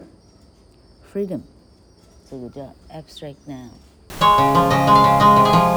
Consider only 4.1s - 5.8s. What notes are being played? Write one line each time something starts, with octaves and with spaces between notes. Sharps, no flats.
G#3 C#5
C#3
F3
C#3 D#5
G#3
F5
C#3
G#3 D#5
C3
G#4
F3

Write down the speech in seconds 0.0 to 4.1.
Freedom，这个叫 abstract noun，